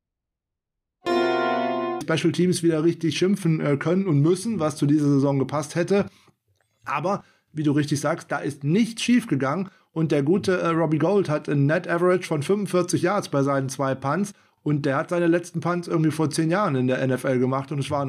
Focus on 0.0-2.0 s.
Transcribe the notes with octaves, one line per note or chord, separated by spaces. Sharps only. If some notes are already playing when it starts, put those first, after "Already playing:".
C3 B3 F4 F#4 A#4 F5